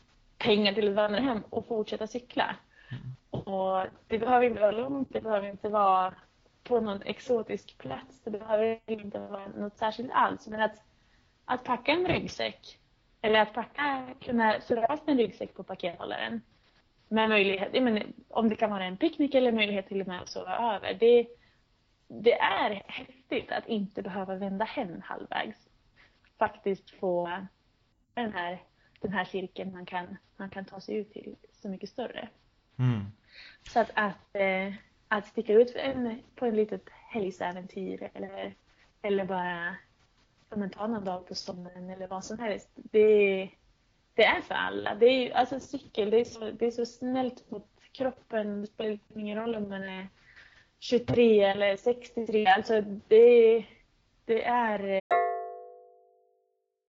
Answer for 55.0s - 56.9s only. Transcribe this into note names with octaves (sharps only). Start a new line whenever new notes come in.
G4 A4 B4 D#5 F5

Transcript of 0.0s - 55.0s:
pengar till ett vandrarhem och fortsätta cykla. Mm. Och det behöver inte vara långt, det behöver inte vara på någon exotisk plats, det behöver inte vara något särskilt alls. Men att, att packa en ryggsäck eller att packa, kunna surra fast en ryggsäck på pakethållaren. Med möjlighet, men, om det kan vara en picknick eller möjlighet till och med att sova över. Det, det är häftigt att inte behöva vända hem halvvägs. Faktiskt få den här, den här cirkeln man kan, man kan ta sig ut till så mycket större. Mm. Så att, att, eh, att sticka ut en, på en litet helgsäventyr eller, eller bara men, ta någon dag på sommaren eller vad som helst. Det, det är för alla. Det är, alltså cykel, det är, så, det är så snällt mot kroppen. Det spelar ingen roll om man är 23 eller 63. Alltså det, det är